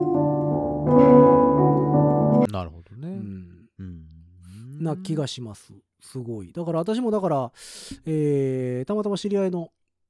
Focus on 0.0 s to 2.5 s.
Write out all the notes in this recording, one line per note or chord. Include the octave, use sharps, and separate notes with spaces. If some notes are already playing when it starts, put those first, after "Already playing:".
Already playing: D3 F4 F#4
D3 D4
D2
D2 B3
C#4
B3
D2
D3 F#4
D3 D4
A3
B3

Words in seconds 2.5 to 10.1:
なるほどね。うん。うんな気がします。すごい。だから私もだから、えー、たまたま知り合いの、